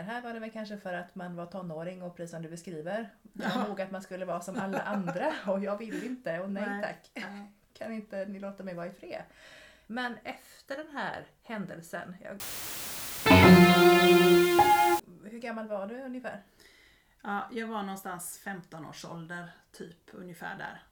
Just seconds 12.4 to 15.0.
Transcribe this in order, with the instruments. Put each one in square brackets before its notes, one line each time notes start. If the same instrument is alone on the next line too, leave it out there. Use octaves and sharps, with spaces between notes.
[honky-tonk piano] F#2 E7 [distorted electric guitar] A4 B4
[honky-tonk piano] F3 F#3 C7 [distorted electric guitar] F4
[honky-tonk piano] G#5